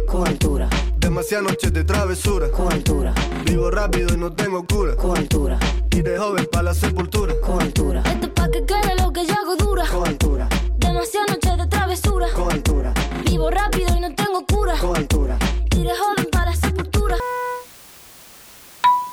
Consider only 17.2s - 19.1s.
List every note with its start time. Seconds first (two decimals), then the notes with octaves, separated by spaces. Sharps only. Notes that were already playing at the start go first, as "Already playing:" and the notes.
Already playing: B4
18.84 B5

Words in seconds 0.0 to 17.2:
Con altura, Demasiadas noches de travesura. con altura, Vivo rápido y no tengo cura. con altura, Y de joven pa' la sepultura. con altura. Esto es pa' que quede lo que yo hago dura. Con altura, Demasiadas noches de travesura. con altura, Vivo rápido y no tengo cura. con altura, Y de joven para la sepultura.